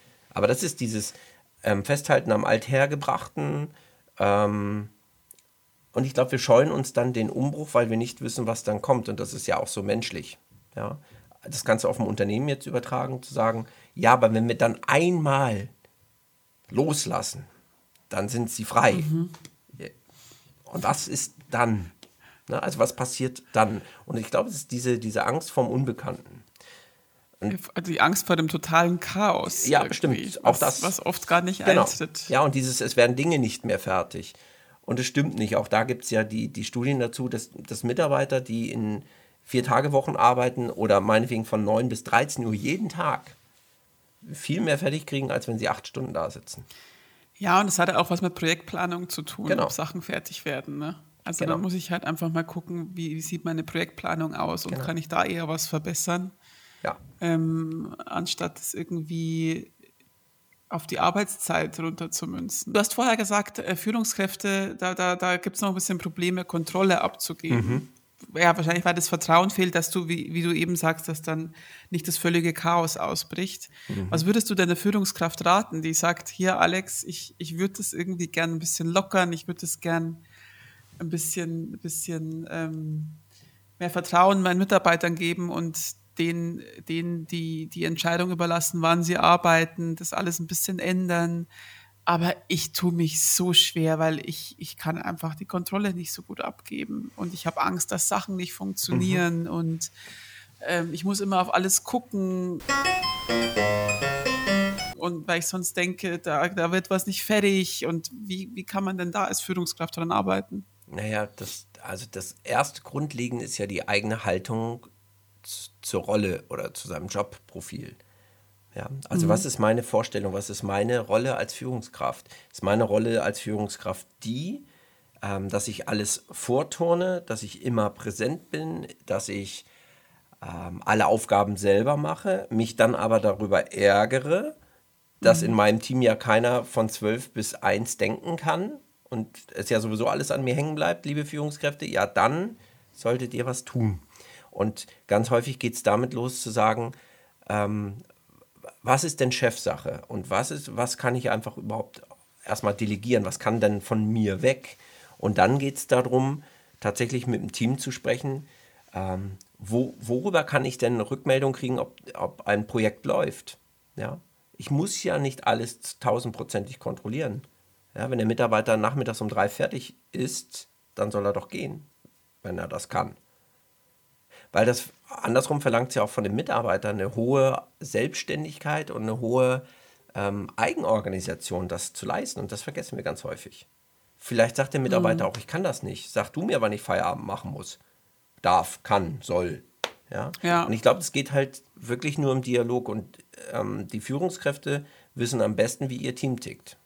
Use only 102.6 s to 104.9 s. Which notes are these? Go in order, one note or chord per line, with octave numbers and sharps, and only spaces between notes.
C#4
F#4
C6
A#2
G5
G#2
D#6
C#3
C4
G3
F#5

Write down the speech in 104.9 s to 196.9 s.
Und weil ich sonst denke, da, da wird was nicht fertig. Und wie, wie kann man denn da als Führungskraft daran arbeiten? Naja, das, also das erste Grundlegende ist ja die eigene Haltung zur Rolle oder zu seinem Jobprofil. Ja, also mhm. was ist meine Vorstellung, was ist meine Rolle als Führungskraft? Ist meine Rolle als Führungskraft die, ähm, dass ich alles vorturne, dass ich immer präsent bin, dass ich ähm, alle Aufgaben selber mache, mich dann aber darüber ärgere, dass mhm. in meinem Team ja keiner von zwölf bis eins denken kann und es ja sowieso alles an mir hängen bleibt, liebe Führungskräfte, ja dann solltet ihr was tun. Und ganz häufig geht es damit los zu sagen, ähm, was ist denn Chefsache und was ist, was kann ich einfach überhaupt erstmal delegieren, was kann denn von mir weg? Und dann geht es darum, tatsächlich mit dem Team zu sprechen, ähm, wo, worüber kann ich denn eine Rückmeldung kriegen, ob, ob ein Projekt läuft? Ja? Ich muss ja nicht alles tausendprozentig kontrollieren. Ja, wenn der Mitarbeiter nachmittags um drei fertig ist, dann soll er doch gehen, wenn er das kann. Weil das andersrum verlangt ja auch von den Mitarbeitern eine hohe Selbstständigkeit und eine hohe ähm, Eigenorganisation, das zu leisten. Und das vergessen wir ganz häufig. Vielleicht sagt der Mitarbeiter mhm. auch, ich kann das nicht. Sag du mir, wann ich Feierabend machen muss. Darf, kann, soll. Ja. ja. Und ich glaube, es geht halt wirklich nur im Dialog und ähm, die Führungskräfte wissen am besten, wie ihr Team tickt.